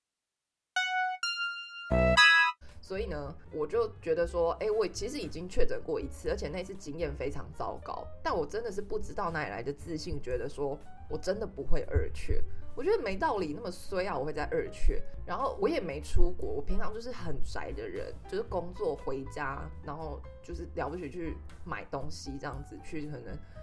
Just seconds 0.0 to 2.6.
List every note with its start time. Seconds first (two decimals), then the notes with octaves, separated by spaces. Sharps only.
0.76 F#5
1.23 F6
1.91 B1 E5
2.17 B5 D#6 E6 G#6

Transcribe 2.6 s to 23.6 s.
所以呢，我就觉得说，哎，我其实已经确诊过一次，而且那次经验非常糟糕。但我真的是不知道哪里来的自信，觉得说我真的不会二雀。我觉得没道理那么衰啊，我会在二雀。然后我也没出国，我平常就是很宅的人，就是工作回家，然后就是了不起去买东西这样子，去可能。